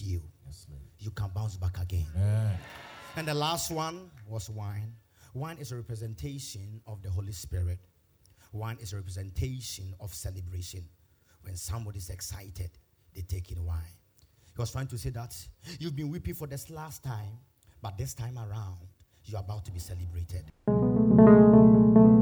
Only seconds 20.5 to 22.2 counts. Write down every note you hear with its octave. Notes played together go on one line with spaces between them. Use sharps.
C#2 B2 F#3 G#3
B3
A3
C#2 B2 F#3 G#3
A3
G#3
C#2 B2 F#3 A3
G#3
C#2 B2 F#3 A3
B3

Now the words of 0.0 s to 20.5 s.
you, Yes, you can bounce back again. Amen. And the last one was wine. Wine is a representation of the Holy Spirit. one is a representation of celebration. When somebody is excited, they take in wine. He was trying to say that you've been weeping for this last time, but this time around, you're about to be celebrated.